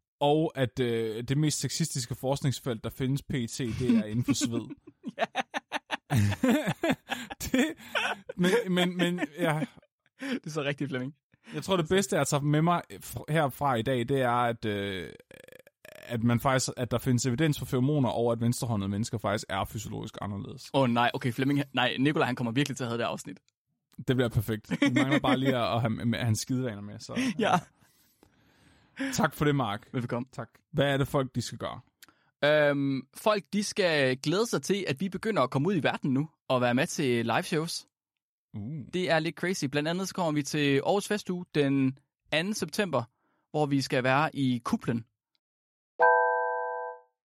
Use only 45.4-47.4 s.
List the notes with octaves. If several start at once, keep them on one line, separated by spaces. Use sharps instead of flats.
B4 E5 G5 A5 B5 G6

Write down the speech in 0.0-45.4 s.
og at øh, det mest sexistiske forskningsfelt, der findes pt., det er inden for sved. det, men, men, men ja, Det er så rigtigt, Flemming. jeg tror, det bedste, jeg tager med mig fr- herfra i dag, det er, at, øh, at, man faktisk, at der findes evidens for feromoner, og at venstrehåndede mennesker faktisk er fysiologisk anderledes. Åh oh, nej, okay, Flemming, nej, Nikolaj han kommer virkelig til at have det afsnit. Det bliver perfekt. Vi mangler bare lige at have, at have hans skidevaner med. Så. Ja. Tak for det, Mark. Velkommen. Tak. Hvad er det folk, de skal gøre? Øhm, folk, de skal glæde sig til, at vi begynder at komme ud i verden nu, og være med til live shows. Uh. Det er lidt crazy. Blandt andet så kommer vi til Aarhus Festuge den 2. september, hvor vi skal være i Kuplen